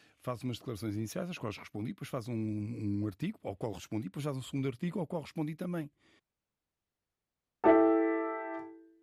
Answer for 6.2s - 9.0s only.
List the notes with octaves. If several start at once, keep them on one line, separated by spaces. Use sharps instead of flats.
E4 G4 A4